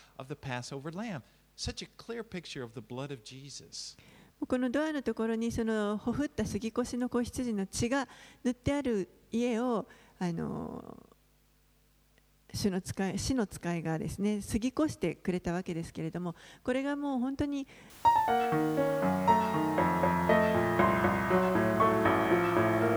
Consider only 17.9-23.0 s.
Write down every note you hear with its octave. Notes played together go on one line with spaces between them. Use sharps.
A#5
A5
A#3 F#5
D#3
C#4
F#2
A3 A#5
D#3
F2
F2
A3 D#5
A#2
C2 C6
C2
F#3
A2
A3 C#6
A1
F3
A2
A#3